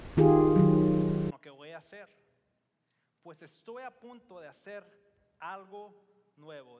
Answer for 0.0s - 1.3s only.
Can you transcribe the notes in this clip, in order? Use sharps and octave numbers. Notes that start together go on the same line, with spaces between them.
D#3 F4 G4 G#4
D#3 F#3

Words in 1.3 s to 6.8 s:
lo que voy a hacer, pues estoy a punto de hacer algo nuevo.